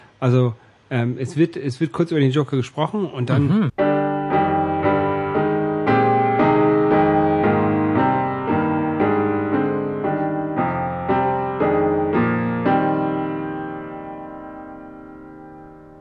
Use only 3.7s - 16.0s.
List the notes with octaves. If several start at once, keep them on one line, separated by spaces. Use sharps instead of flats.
D3 G3 D4 G4
F2 D#3 G3
G2 D3 G3
D#3 G#3 D#4
A#2 G#3 C4 G4
C3 D#3 G#3 D#4 G#4
F2 D#3 G#3
G#2 D#3 A#3 F4 G#4
C3 G3 C4
G2 D#3 A#3
G#2 G3 D4 G#4
D3 G#3 C4
D#3 G3 D4
F2 C3 F3
C3 G3 C4
F2 D#3 G#3 D4 G#4
A#2 F3 A#3
D#3 G3 C4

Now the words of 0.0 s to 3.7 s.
Also ähm, es wird es wird kurz über den Joker gesprochen und dann Mhm.